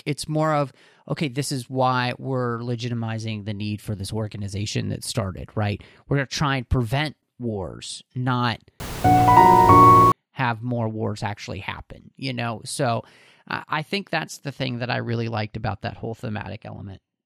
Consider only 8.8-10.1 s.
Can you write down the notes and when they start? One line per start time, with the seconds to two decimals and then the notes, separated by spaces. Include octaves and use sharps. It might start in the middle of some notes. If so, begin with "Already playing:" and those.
9.04 A#1 F#5
9.28 B5
9.36 A#2 F#3 A#5
9.69 A#1 C#6